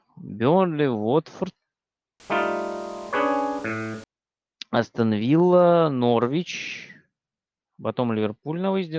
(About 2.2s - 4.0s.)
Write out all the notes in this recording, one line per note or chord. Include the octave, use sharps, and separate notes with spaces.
G3 A3 D#4 F4
C#4 D4 G#4 B4 C#5
A2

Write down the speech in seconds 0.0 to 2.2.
Бернли, Уотфорд,